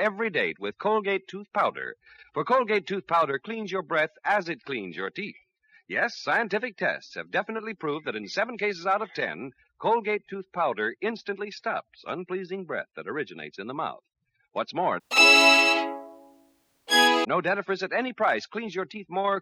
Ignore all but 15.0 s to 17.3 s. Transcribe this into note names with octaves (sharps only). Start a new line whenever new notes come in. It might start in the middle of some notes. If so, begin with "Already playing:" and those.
C#4 E4 G#4 E6
B3 E4 G#4 G#6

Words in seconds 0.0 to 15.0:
every date with Colgate tooth powder. For Colgate tooth powder cleans your breath as it cleans your teeth. Yes, scientific tests have definitely proved that in seven cases out of ten, Colgate tooth powder instantly stops unpleasing breath that originates in the mouth. What's more,